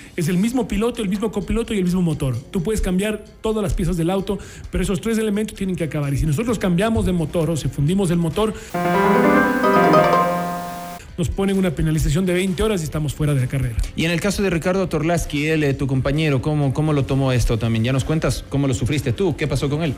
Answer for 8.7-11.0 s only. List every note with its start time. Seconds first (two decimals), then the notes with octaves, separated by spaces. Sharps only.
8.74 F3
8.85 F3
8.94 G3
9.04 G#3
9.13 B3
9.24 D4
9.34 C4
9.43 B3
9.63 G3 D#5
9.74 F3 D#5
9.84 D#3 F5
9.93 F3 D#5
10.04 D5
10.13 C5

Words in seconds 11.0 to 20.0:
nos ponen una penalización de 20 horas y estamos fuera de la carrera. Y en el caso de Ricardo Torlaski, él, eh, tu compañero, ¿cómo, ¿cómo lo tomó esto también? ¿Ya no nos cuentas cómo lo sufriste tú, qué pasó con él.